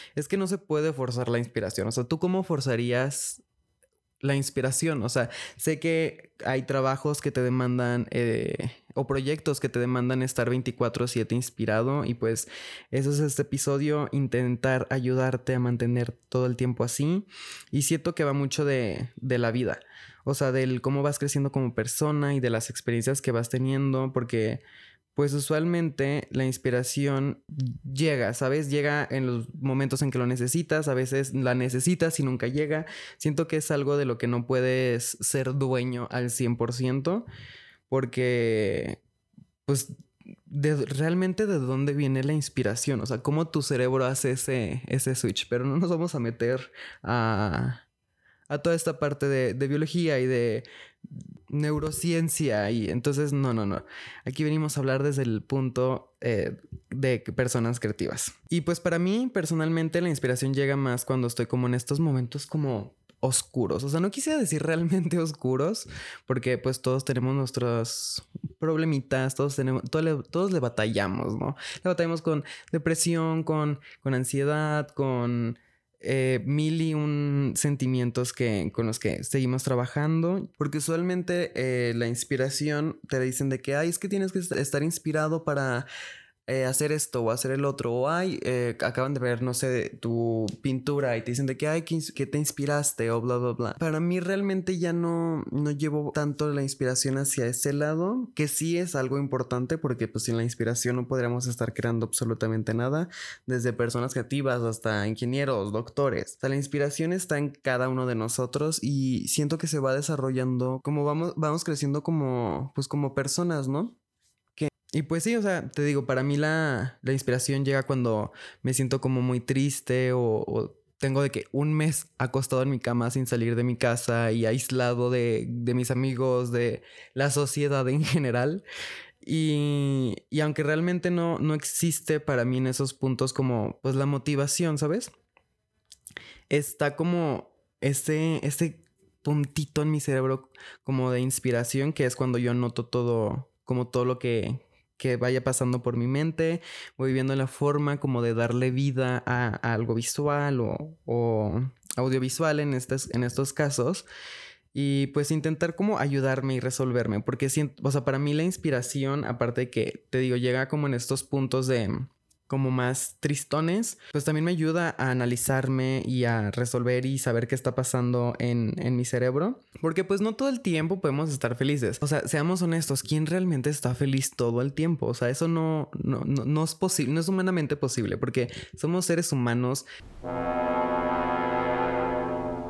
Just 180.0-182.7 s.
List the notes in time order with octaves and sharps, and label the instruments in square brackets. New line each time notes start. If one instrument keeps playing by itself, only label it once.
[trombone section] F2 B2